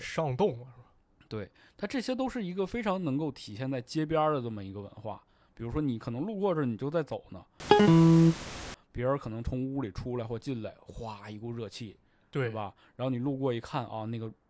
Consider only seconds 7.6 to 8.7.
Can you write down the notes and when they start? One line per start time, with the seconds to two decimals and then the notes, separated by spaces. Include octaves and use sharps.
7.71 G#4
7.79 G#3
7.87 E3